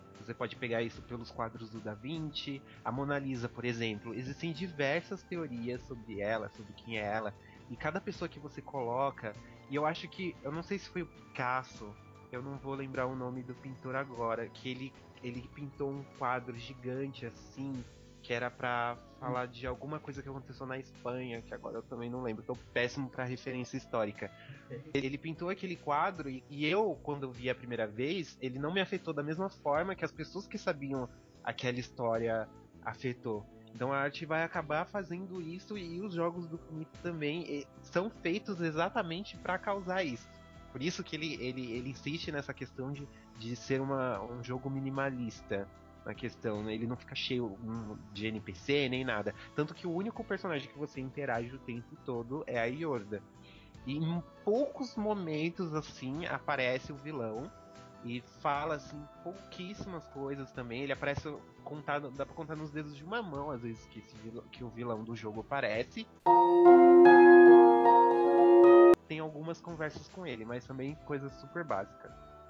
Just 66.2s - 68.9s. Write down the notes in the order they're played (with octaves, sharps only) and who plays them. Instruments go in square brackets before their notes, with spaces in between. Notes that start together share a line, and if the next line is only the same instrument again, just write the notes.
[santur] F3 A#5
C4 F4
F3 G#5
A#3 F4
A#3 A#5
G#5
C#4 F4
F5
G#3 D#5